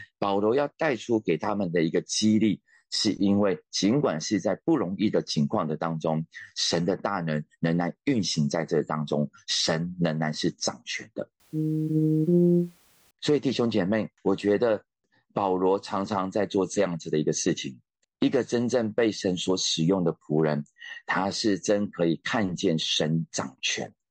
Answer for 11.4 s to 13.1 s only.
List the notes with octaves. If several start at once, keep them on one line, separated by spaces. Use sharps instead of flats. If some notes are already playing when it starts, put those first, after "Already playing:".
D#3
D#3
F3